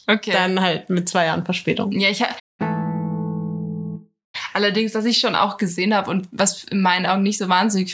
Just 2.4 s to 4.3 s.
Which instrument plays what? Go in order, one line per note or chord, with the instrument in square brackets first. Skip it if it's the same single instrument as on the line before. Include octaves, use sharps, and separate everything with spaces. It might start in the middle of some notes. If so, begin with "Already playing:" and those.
[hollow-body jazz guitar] G#2 E3 A3 A4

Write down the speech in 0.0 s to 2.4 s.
Okay. Dann halt mit zwei Jahren Verspätung. Ja, ich